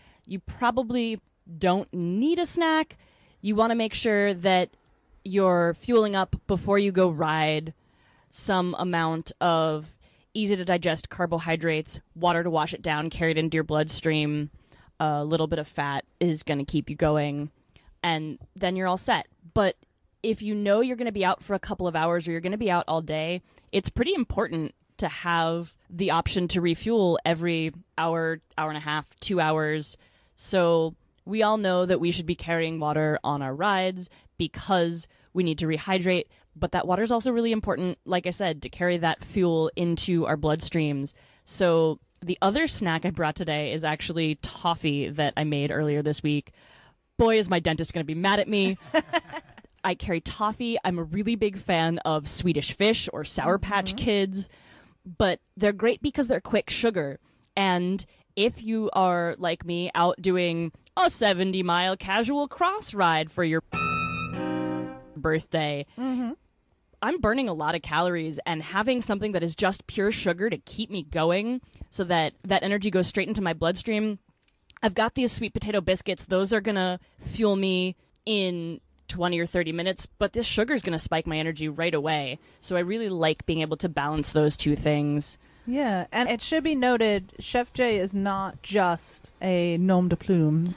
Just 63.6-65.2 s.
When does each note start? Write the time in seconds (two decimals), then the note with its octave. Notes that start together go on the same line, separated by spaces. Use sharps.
63.73 A#1 E2 D#6 E6
64.33 B2 F#3 C4 D#4